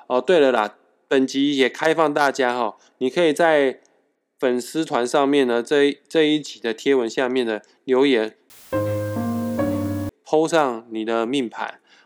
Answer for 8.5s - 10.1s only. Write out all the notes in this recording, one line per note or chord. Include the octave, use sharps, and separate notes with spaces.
G#2 C5
A#3
G2 C#5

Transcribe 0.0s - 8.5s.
哦，对了啦，本集也开放大家哈，你可以在粉丝团上面呢，这这一集的贴文下面的留言